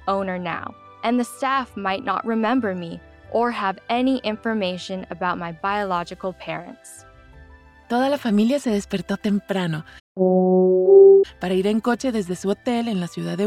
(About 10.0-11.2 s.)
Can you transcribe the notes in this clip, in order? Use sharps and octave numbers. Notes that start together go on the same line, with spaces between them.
F#3
G4